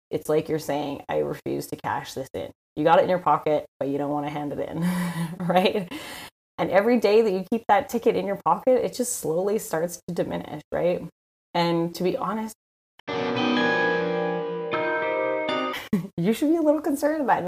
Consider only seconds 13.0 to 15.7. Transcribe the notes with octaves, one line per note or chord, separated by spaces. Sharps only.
F#2 B2 D4
B3 D#4 B4 G5
F3 D4 A#4 G#5
D#4 F4 E6 G6
G4 C5
C4 F#4 C5 D5 A#5 D#6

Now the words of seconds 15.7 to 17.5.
you should be a little concerned about it.